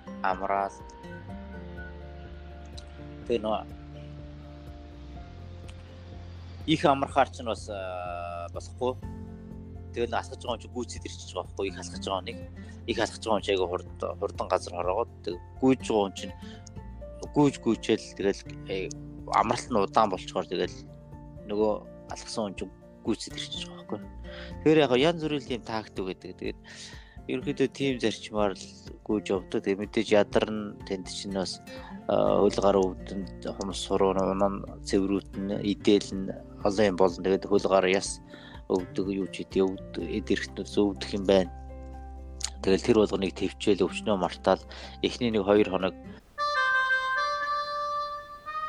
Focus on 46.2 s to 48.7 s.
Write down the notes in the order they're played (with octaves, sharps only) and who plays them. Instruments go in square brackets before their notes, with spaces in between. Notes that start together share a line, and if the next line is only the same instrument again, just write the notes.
[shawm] D5
C5
C5
C5
D5
D5
D#5